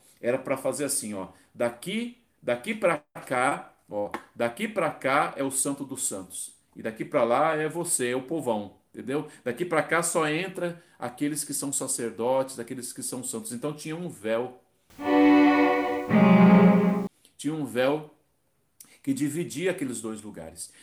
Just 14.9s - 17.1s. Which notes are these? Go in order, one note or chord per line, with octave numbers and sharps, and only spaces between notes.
D4 F#4 B4
C3 F3 F#3 G#3